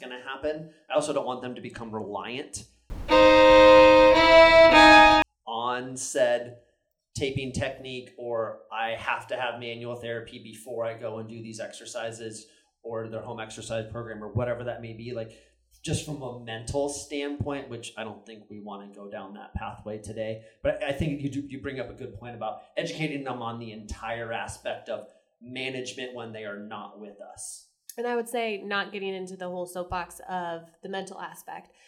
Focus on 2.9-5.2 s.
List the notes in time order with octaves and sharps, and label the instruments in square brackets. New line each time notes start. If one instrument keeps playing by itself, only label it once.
[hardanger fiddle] D#4 C5
E4 E5
D#4 G#5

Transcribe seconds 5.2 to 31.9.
on said taping technique or I have to have manual therapy before I go and do these exercises or their home exercise program or whatever that may be. Like just from a mental standpoint, which I don't think we want to go down that pathway today. But I think you do, you bring up a good point about educating them on the entire aspect of management when they are not with us. And I would say not getting into the whole soapbox of the mental aspect,